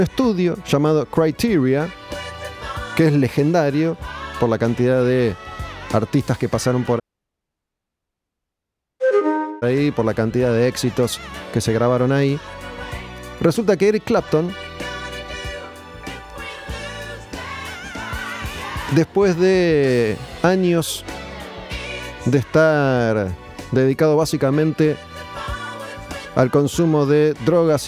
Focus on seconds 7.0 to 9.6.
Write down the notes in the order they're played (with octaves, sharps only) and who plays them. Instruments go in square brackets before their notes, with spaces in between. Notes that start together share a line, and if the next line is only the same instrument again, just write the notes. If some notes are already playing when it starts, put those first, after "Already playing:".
[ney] C5
G#4
D#4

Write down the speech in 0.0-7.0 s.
estudio llamado Criteria, que es legendario por la cantidad de artistas que pasaron por